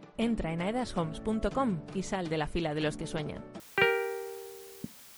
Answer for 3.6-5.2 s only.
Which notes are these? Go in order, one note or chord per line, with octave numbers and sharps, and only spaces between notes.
G4 A#4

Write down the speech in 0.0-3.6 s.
Entra en aedashomes.com y sal de la fila de los que sueñan.